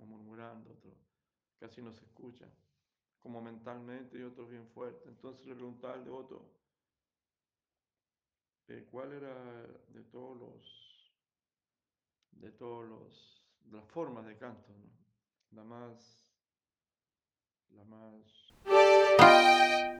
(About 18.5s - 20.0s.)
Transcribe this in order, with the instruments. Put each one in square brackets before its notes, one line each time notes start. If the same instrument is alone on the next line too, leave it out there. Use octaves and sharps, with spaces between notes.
[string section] G4 A4 D5
[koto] B3 F4 [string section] D#5 G5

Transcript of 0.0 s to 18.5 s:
murmurando, otros casi no se escucha, como mentalmente y otros bien fuerte. Entonces le preguntaba al devoto eh, cuál era de todos los, de todos los, las formas de canto, ¿no? la más la más,